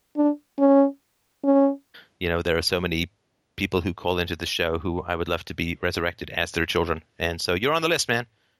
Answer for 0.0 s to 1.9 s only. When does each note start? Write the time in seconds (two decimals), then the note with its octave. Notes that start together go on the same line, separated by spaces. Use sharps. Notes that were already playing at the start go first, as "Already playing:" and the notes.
0.17 D4
0.59 C#4
1.44 C#4